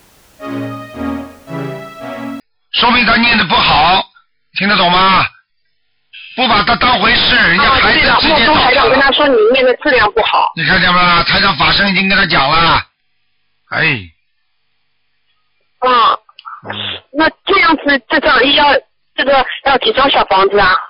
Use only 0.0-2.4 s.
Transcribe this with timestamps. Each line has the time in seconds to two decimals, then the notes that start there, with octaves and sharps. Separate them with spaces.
0.39 A#2 G#3 C#4 D#5
0.93 E2 B2 A#3 C#4
1.46 C#3 E3 G3 E5
1.99 B2 A#3 C#4